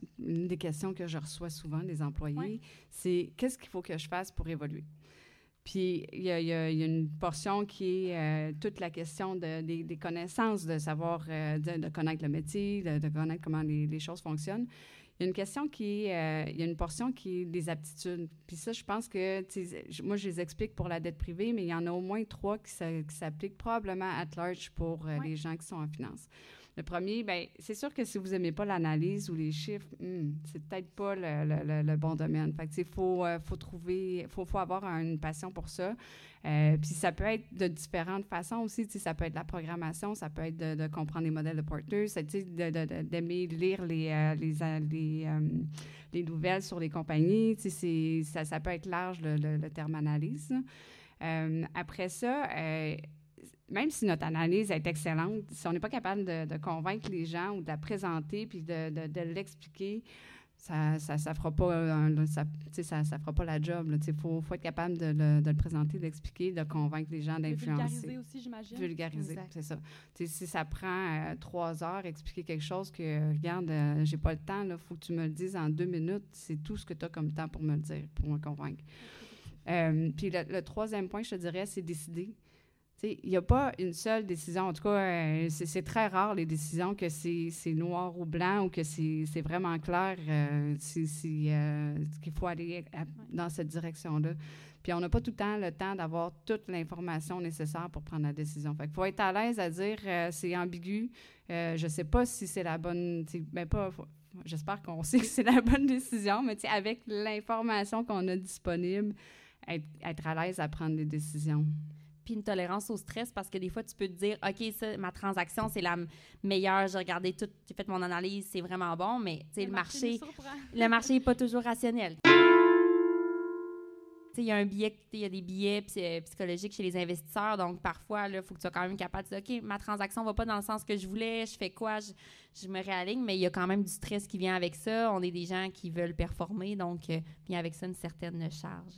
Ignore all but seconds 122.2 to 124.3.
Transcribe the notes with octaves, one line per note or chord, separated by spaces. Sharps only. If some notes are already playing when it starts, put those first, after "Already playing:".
E4 F4 A4